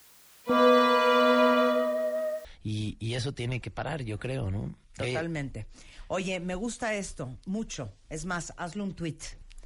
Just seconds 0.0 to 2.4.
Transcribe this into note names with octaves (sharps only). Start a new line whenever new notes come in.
A#3 B3 B4 D#5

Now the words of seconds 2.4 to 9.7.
y, y eso tiene que parar, yo creo, ¿no? Eh, Totalmente. Oye, me gusta esto mucho. Es más, hazle un tweet.